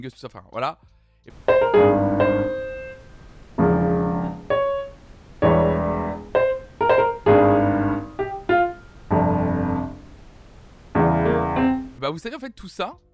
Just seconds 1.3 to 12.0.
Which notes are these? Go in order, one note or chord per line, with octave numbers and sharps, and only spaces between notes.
C5
A#4
G#1 G2 G3 G#4
C5
E1 E2 C#3 F3
C#5
E1 E2 E3 G3 C#5
C5
A#4
C5
A#4
G#1 G2 G3 G#4
G4
F4
G1 F2 C3 G3
E2 C#3 E3 G3
A#3
C4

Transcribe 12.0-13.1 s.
bah, vous savez, en fait, tout ça,